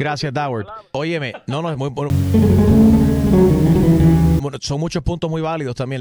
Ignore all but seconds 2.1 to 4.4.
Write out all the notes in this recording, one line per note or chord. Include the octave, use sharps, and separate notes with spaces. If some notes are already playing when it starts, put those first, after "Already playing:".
Already playing: F#2 C#3
A3
G#3
F#3
G#3
D#2 C#3 A3
A3
G#3
G#3
F#3
D#3
E3
F#3
E3
D#2 C#3 E3